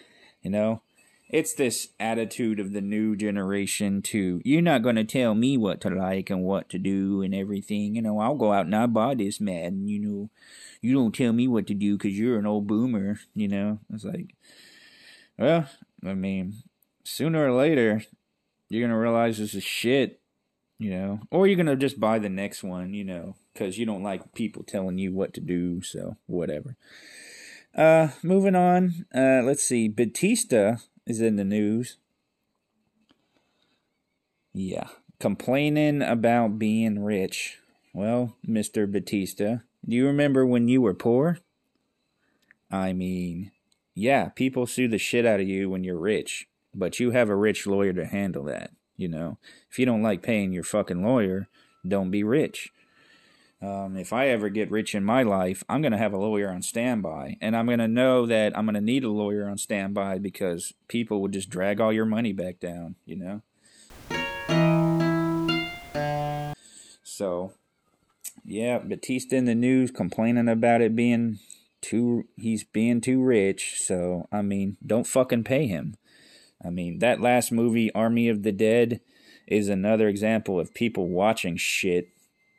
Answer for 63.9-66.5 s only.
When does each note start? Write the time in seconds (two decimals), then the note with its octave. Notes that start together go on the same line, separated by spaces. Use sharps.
64.10 A#4 C#5
64.49 E3 A#4 D#5
65.00 E4
65.48 F5
65.95 D3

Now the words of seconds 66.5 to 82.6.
So, yeah, Batista in the news complaining about it being too, he's being too rich. So, I mean, don't fucking pay him. I mean, that last movie, Army of the Dead, is another example of people watching shit